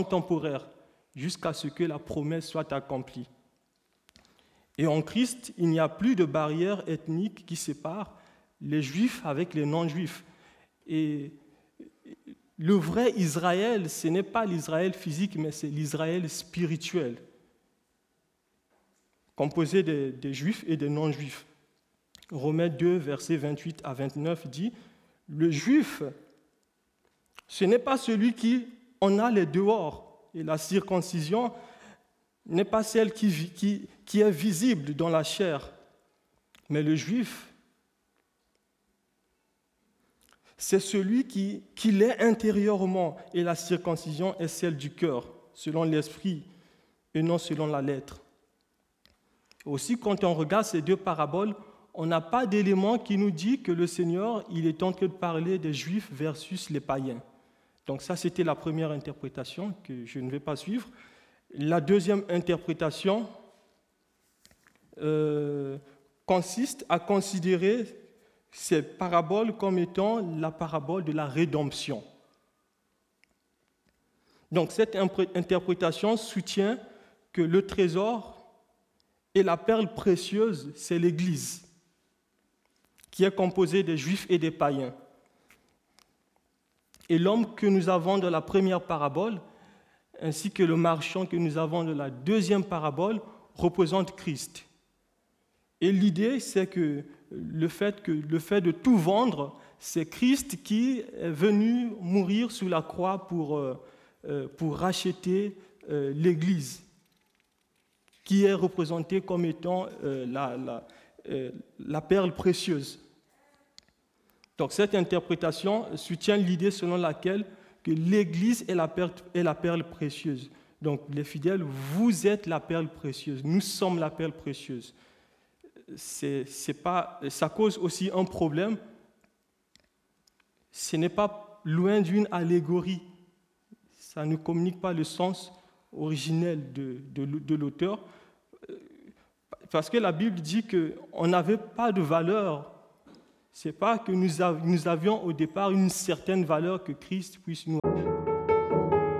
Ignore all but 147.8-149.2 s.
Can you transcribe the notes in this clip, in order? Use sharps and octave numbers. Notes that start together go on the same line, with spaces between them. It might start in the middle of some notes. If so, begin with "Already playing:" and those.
E2 D#3 F#3 G#4
A4
A4
A4
E2 D#3 F#3 A4
G#4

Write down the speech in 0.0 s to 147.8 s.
temporaire jusqu'à ce que la promesse soit accomplie. Et en Christ, il n'y a plus de barrière ethnique qui sépare les juifs avec les non-juifs. Et le vrai Israël, ce n'est pas l'Israël physique, mais c'est l'Israël spirituel composé des, juifs et des non-juifs. Romains 2, versets 28 à 29 dit, le juif, ce n'est pas celui qui en a les dehors, et la circoncision n'est pas celle qui, est visible dans la chair, mais le juif, c'est celui qui, qui l'est intérieurement, et la circoncision est celle du cœur, selon l'esprit, et non selon la lettre. Aussi, quand on regarde ces deux paraboles, on n'a pas d'élément qui nous dit que le Seigneur, il est en train de parler des Juifs versus les païens. Donc ça, c'était la première interprétation que je ne vais pas suivre. La deuxième interprétation euh, consiste à considérer ces paraboles comme étant la parabole de la rédemption. Donc cette interprétation soutient que le trésor et la perle précieuse, c'est l'Église, qui est composée des juifs et des païens. Et l'homme que nous avons dans la première parabole, ainsi que le marchand que nous avons dans la deuxième parabole, représentent Christ. Et l'idée, c'est que le fait, de tout vendre, c'est Christ qui est venu mourir sous la croix pour, euh, euh, racheter euh, l'Église, qui est représentée comme étant la, la, la perle précieuse. Donc cette interprétation soutient l'idée selon laquelle que l'Église est la, perle, est la perle précieuse. Donc les fidèles, vous êtes la perle précieuse, nous sommes la perle précieuse. C'est, pas, ça cause aussi un problème. Ce n'est pas loin d'une allégorie. Ça ne communique pas le sens originel de, de, l'auteur. Parce que la Bible dit qu'on n'avait pas de valeur n'est pas que nous, avions au départ une certaine valeur que Christ puisse nous